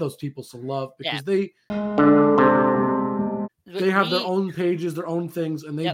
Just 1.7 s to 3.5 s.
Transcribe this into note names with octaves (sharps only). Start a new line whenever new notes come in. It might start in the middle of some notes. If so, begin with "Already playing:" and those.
Already playing: G#3
D3 D4
C3 G4
G#3
G#3